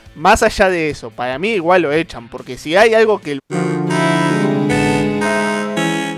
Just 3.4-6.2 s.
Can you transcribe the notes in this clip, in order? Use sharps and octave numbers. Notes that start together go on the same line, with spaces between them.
D3 D#3 F3 F#4
D#4 E4
C3 G3 G#3
A1 B3 A5 E7
D#4 C5 E5
E3 C#4